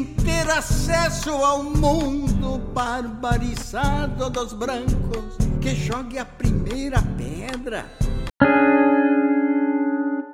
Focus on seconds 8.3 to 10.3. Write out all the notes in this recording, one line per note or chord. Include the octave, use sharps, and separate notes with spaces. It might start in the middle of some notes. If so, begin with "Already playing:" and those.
C#4 D4 G#4